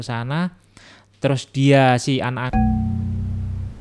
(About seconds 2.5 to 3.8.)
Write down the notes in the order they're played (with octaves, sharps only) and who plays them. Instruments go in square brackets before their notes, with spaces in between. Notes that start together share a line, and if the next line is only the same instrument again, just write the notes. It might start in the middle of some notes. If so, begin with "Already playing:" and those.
[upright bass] B1 F#2 [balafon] A3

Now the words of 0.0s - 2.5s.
sana. Terus dia si anak